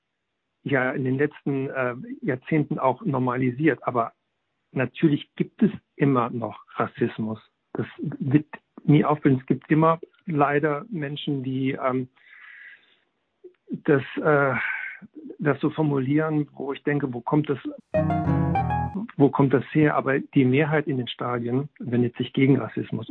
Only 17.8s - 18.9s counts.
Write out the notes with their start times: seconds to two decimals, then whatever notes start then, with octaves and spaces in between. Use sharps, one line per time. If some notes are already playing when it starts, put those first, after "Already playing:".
17.94 F#2 D#3 D#5
18.10 F5
18.24 F2 C#3 E3
18.55 E2 B2 G5
18.70 G#5